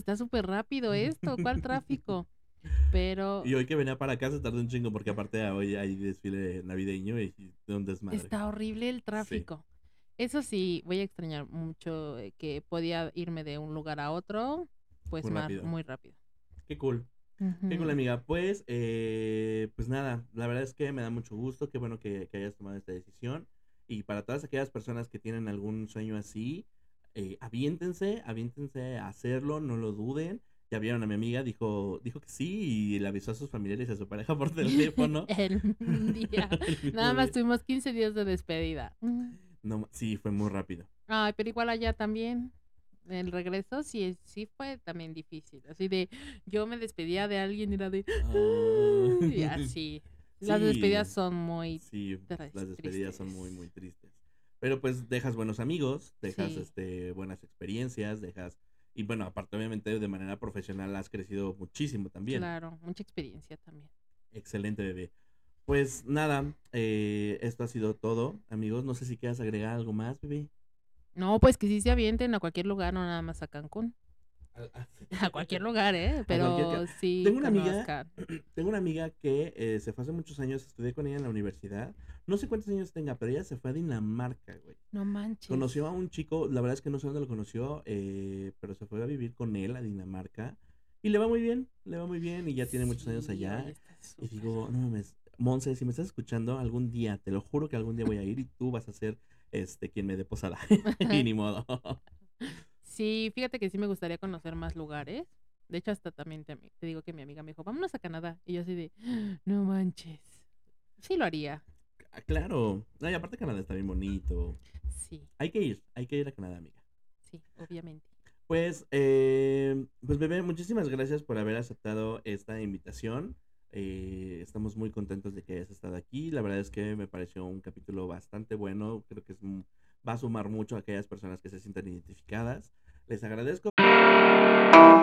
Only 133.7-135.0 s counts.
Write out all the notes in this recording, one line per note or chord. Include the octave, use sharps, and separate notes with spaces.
G3 A#3
E3